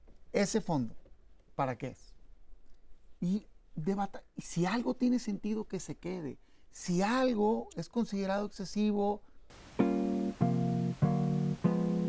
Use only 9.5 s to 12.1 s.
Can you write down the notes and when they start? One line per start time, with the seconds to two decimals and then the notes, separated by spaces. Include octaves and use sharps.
9.79 G3 A#3 C#4 F4 A#4
10.41 C3 F3 A#3
11.02 D3 F#3 A#3
11.64 F3 G#3 B3